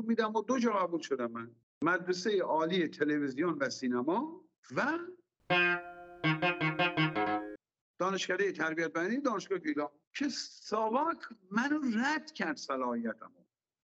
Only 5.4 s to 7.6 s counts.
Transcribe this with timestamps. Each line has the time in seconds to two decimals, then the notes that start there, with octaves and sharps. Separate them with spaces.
5.50 F3
6.24 D#3
6.42 F3
6.61 D#3
6.79 F3
6.97 D#3
7.16 G#2
7.26 G#2